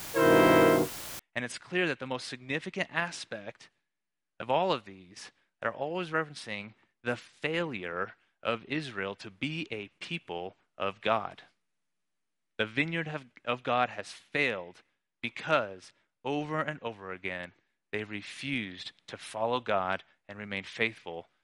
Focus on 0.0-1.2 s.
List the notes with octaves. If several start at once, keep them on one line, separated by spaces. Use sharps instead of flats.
G2 B2 D#3 E4 A#4 C5